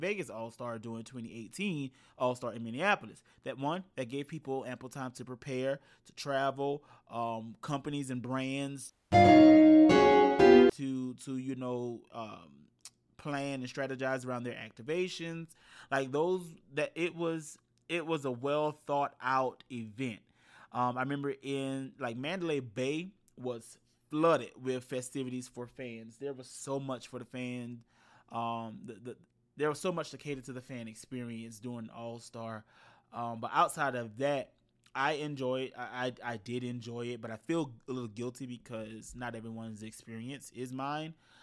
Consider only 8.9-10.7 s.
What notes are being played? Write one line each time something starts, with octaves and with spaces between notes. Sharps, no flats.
G2 F4 D5 F5
D#4 C#5 F5
C#4 F#4 G#4 C#5
B3 F4 G4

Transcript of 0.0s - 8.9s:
Vegas All Star during 2018 All Star in Minneapolis. That one that gave people ample time to prepare, to travel, um, companies and brands